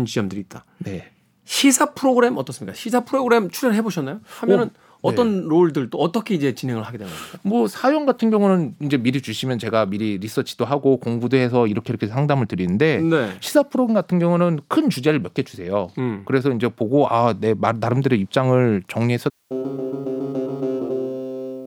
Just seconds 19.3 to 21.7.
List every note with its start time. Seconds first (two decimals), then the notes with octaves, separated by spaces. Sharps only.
19.51 C3
19.64 C#3
19.78 C3
19.92 C#3
20.06 C3
20.20 C#3
20.34 C3
20.48 C#3
20.62 C3
20.81 A#2
20.89 C3